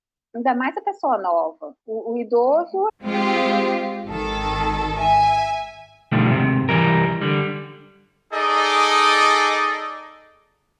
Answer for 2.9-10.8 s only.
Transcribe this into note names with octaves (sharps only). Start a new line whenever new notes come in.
G#3 C4 F4 G4
G#1 D#3 A4
E5 G#5
B2 D3 D#3 F3 G3 A3
D#2 G#2 C3
C2 E3 G3 A#4
D3 G3
D#4 G#4 A4 D5 D#5